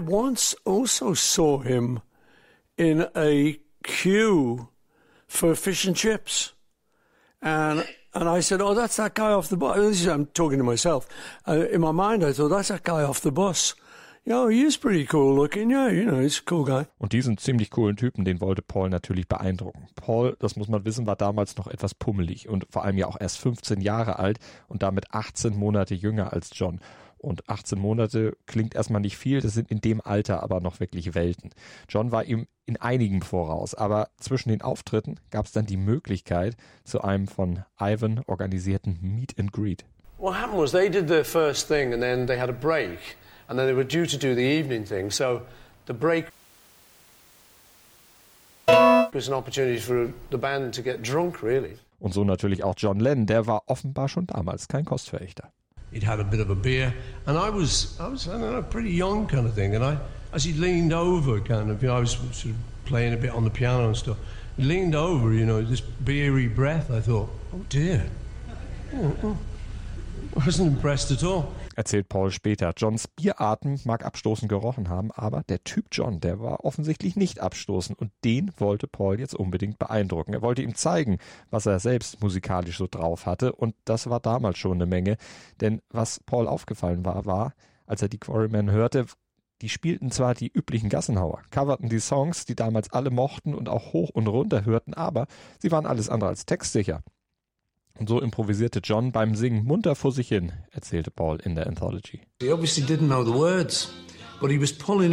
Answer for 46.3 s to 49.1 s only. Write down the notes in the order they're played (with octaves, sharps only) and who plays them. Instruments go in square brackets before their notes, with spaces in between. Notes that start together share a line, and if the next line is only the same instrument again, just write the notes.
[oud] B3 C#5 [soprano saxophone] E5